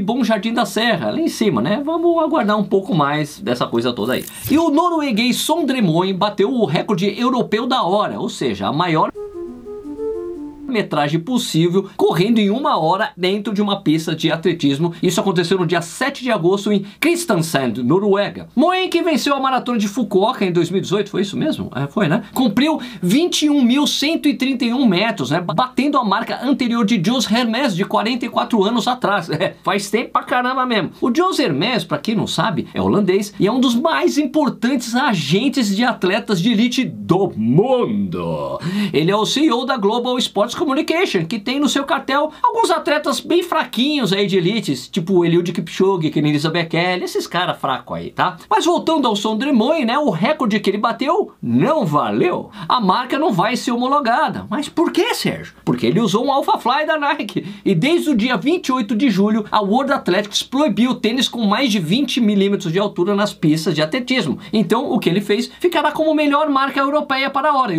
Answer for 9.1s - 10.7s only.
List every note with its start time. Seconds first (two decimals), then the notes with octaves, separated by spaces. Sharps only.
9.15 G#4
9.33 F4
9.46 B3
9.65 G#4
9.83 D4
9.97 A4
10.14 F4
10.35 D4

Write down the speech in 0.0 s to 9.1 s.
Bom Jardim da Serra, lá em cima, né? Vamos aguardar um pouco mais dessa coisa toda aí. E o norueguês Sondremont bateu bateu o recorde europeu da hora, ou seja, a maior